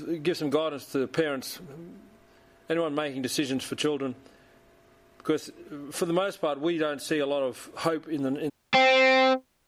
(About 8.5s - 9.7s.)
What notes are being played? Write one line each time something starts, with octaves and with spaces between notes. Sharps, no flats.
C4